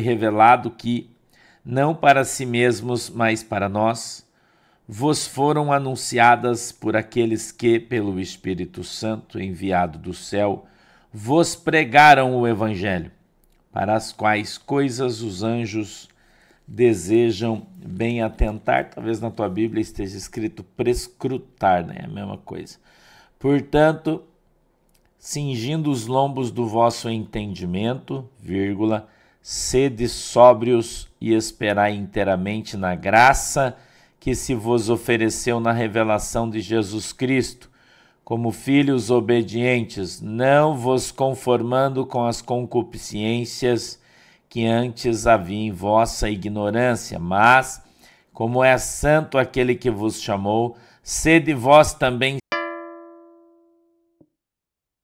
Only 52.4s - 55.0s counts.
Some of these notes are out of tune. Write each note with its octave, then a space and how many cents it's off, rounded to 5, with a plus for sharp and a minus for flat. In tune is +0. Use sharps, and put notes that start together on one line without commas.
E4 +40 D5 +0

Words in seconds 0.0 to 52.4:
revelado que, não para si mesmos, mas para nós, vos foram anunciadas por aqueles que, pelo Espírito Santo enviado do céu, vos pregaram o Evangelho, para as quais coisas os anjos desejam bem atentar. Talvez na tua Bíblia esteja escrito prescrutar, né? É a mesma coisa. Portanto, cingindo os lombos do vosso entendimento, vírgula, sede sóbrios e esperai inteiramente na graça que se vos ofereceu na revelação de Jesus Cristo, como filhos obedientes, não vos conformando com as concupiscências que antes havia em vossa ignorância, mas, como é santo aquele que vos chamou, sede vós também